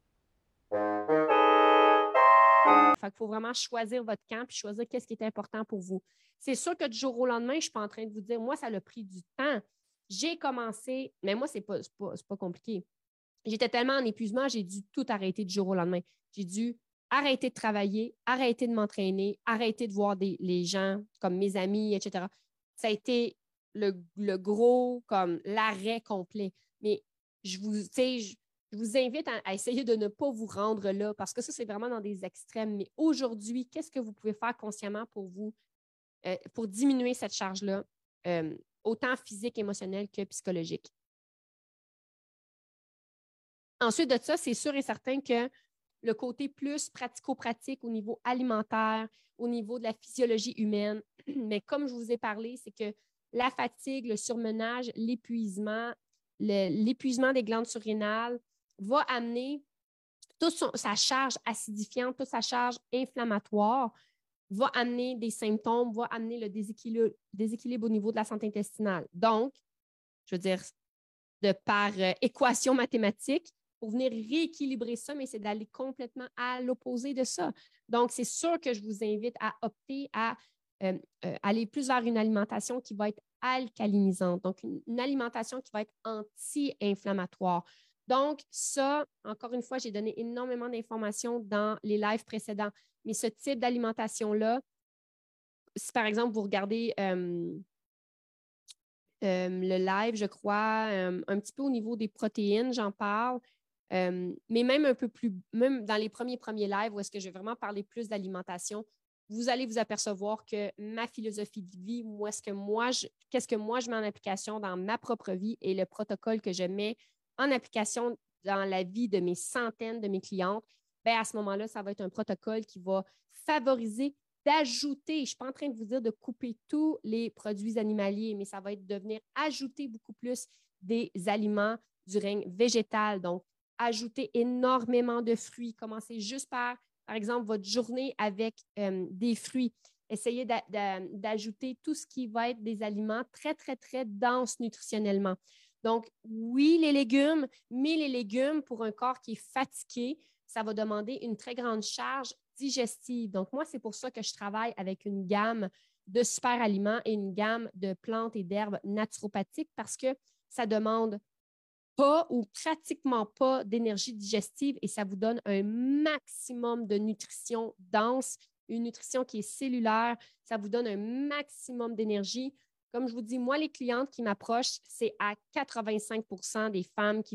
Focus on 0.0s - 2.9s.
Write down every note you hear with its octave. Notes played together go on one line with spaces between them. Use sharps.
G#2
D#3
D#4 G#4 A4 B4 C#5 D#5
C#5 D#5 E5 G5 A#5 C6
G#2 G#3 D4 C5 F#5 D#6